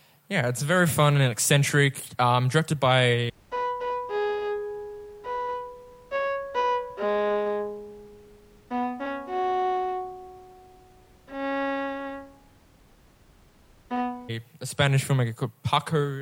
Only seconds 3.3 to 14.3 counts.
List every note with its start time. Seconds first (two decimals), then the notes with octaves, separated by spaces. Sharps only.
3.52 B4
3.81 B4
4.10 G#4
5.25 B4
6.12 C#5
6.55 B4
6.99 G#3
8.71 B3
9.00 C#4
9.30 F#4
11.31 C#4
13.91 B3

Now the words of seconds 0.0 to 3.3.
yeah, it's very fun and eccentric. Um, directed by